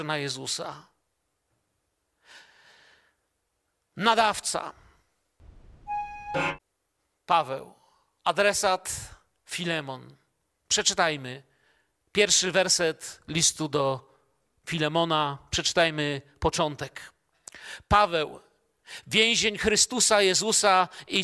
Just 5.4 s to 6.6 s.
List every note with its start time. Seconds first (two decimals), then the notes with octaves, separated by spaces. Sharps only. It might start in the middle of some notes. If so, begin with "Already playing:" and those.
5.87 G#5
6.34 F#2 D#3 F3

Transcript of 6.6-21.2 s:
Paweł, adresat Filemon. Przeczytajmy pierwszy werset listu do Filemona, przeczytajmy początek. Paweł, więzień Chrystusa Jezusa i